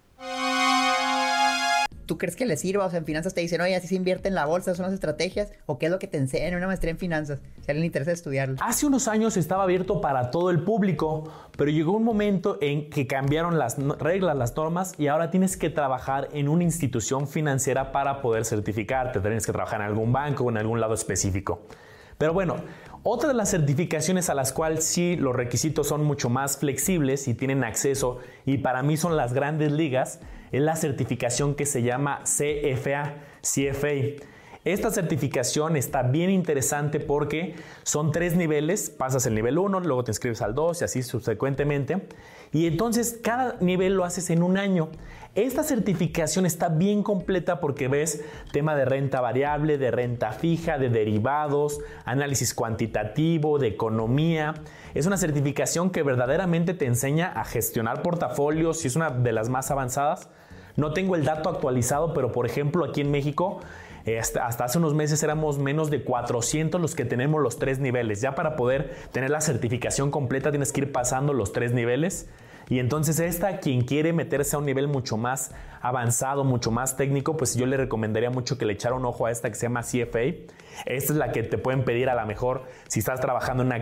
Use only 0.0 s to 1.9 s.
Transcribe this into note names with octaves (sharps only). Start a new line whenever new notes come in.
C4 F#5 C6 C#6 D#6
F5 G#5